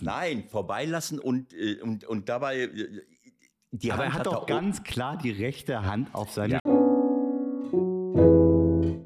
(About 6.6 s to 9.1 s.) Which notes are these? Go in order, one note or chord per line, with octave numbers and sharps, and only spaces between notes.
B3 C#4 D4
F#3
F1 E3 G#4 B4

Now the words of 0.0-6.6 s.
Nein, vorbeilassen und, äh, und, und dabei äh, die Aber Hand er hat doch ganz klar die rechte Hand auf seine ja.